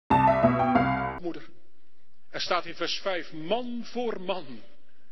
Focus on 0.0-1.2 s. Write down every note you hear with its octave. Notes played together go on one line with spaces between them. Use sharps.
C2 A5
E5
B2 E5
G5
C2 F5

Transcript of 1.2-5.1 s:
moeder. Er staat in vers 5, man voor man.